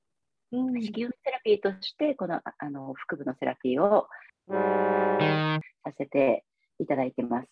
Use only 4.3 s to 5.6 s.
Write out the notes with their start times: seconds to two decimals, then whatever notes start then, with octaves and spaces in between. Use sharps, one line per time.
4.50 G#2 F#3 G3
5.21 D#3